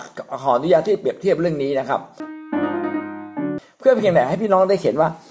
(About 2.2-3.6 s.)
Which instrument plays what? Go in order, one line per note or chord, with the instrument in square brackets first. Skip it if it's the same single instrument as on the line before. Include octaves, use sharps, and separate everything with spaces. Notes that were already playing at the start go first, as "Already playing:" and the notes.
Already playing: [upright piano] D#4
G#2 F3 D4
D#4
F4
D#4
D#4
D3 F#3 D4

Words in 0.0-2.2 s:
ขออนุญาตที่เปรียบเทียบเรื่องนี้นะครับ